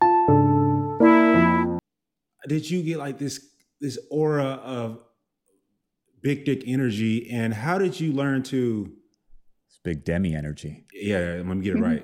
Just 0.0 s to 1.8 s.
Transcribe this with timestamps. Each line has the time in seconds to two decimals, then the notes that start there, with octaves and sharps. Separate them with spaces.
0.02 F4 A5
0.28 G#2 C#3 D4 A4
1.00 A#3 E4 A#4 D5
1.34 F2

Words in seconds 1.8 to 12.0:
did you get like this this aura of big dick energy, and how did you learn to? It's big Demi energy. Yeah, I'm gonna get it right.